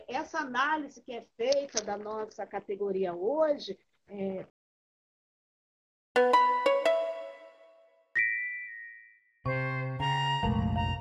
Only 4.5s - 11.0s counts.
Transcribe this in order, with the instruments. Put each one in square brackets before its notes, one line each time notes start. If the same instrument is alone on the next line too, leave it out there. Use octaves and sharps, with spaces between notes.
[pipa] B3
B5
C#5
E5
[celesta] A#6 B6 D7
[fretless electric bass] C3 [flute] C5 [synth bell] C#6
[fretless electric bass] C#3 [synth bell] G5 [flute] A#5
[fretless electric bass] F1 A#1 [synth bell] G#3 A3 F5
[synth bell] F5 [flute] A#5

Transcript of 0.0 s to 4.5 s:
é, essa análise que é feita da nossa categoria hoje é,